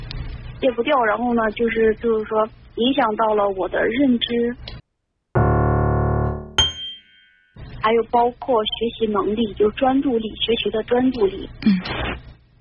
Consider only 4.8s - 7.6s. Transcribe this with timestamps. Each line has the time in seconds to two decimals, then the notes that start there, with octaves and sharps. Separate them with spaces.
5.35 D1
6.58 G7